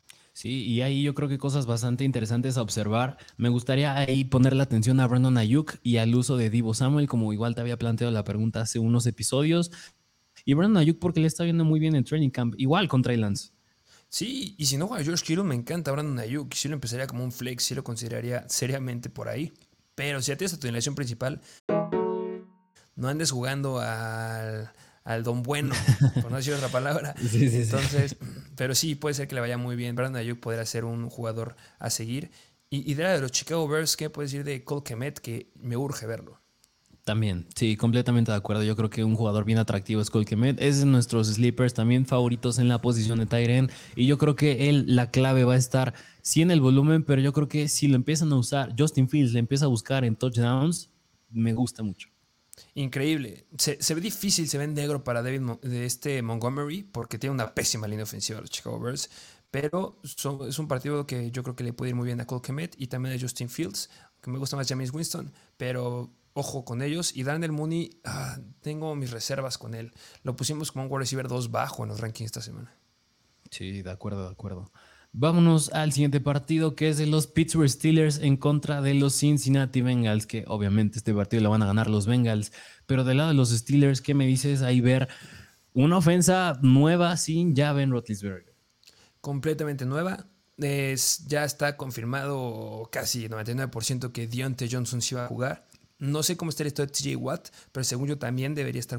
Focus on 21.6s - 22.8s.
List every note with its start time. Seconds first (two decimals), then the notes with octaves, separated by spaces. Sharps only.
21.69 E3 G#3
21.92 F#3 A3